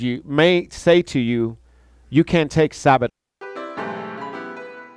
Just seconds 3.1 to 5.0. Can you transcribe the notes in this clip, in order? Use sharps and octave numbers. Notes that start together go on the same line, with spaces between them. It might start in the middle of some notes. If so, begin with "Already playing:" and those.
G4 B4
C4 E4 D5
B1 G#2 E3 A3 C4 G4
C#3 B5
B3 E4 G4
B4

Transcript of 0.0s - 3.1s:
you may say to you, you can't take Sabbath